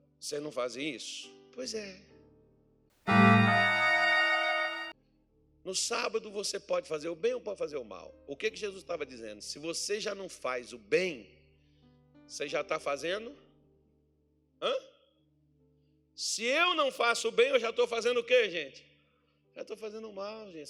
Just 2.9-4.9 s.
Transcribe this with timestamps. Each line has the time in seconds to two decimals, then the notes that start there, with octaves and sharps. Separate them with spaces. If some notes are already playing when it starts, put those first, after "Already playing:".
3.08 A2 G3 E4 G4 A4 B4 F5 A#5
3.47 D#5 F5 F#5 A5 D#6